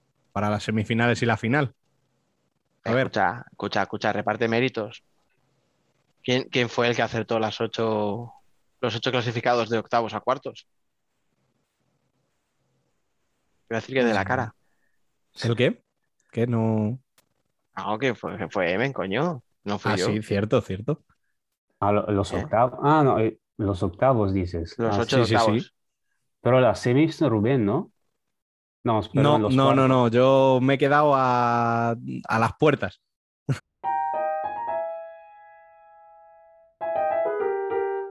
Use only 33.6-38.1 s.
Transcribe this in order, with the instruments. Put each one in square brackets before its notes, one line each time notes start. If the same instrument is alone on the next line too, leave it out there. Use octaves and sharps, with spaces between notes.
[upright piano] G5 A#5
D#5 G5
G#5
A#5
E5 G#5
E5 G#5
D#5 G5
E5 G#5
G#4 B4
G4 A#4
G4 A#4